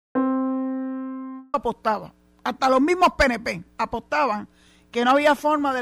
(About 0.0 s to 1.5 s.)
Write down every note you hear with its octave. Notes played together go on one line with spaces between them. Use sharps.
C4